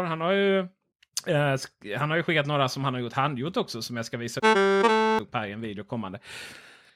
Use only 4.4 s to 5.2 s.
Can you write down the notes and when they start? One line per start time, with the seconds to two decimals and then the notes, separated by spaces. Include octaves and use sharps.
4.43 A3
4.55 G3
4.83 A#3
4.88 A3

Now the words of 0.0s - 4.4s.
Han har ju han har ju skickat några som han har gjort handgjort också som jag ska visa